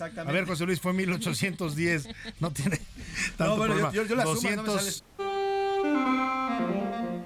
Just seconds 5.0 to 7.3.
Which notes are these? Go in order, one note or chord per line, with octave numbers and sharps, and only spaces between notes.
G4
D4
C4
C4
A#3
F3
G3
A#3
A#3
F3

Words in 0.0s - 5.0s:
a ver, José Luis fue 1810. No tiene tanto no, bueno, yo, yo, la 200...